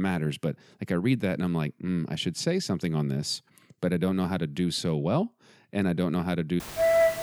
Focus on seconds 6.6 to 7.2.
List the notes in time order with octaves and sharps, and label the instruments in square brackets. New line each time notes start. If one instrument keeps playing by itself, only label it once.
[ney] E5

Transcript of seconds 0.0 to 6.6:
matters. But like I read that and I'm like, mm, I should say something on this, but I don't know how to do so well, and I don't know how to do